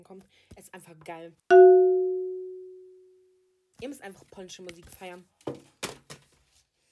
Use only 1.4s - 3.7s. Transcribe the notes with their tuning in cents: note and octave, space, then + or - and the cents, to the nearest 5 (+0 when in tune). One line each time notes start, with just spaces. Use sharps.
F#4 +0 F5 +0